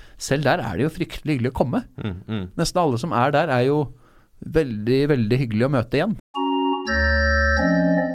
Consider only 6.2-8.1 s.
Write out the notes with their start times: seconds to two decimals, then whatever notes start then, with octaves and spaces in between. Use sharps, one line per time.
6.35 C#4 F#4 A#5
6.87 D2 C#5 E6 G6 A6 A#6
7.58 F3 C4 C#4 D5 D#5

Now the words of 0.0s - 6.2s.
Selv der er det jo fryktelig hyggelig å komme. Mm, mm. Nesten alle som er der, er jo veldig, veldig hyggelig å møte igjen.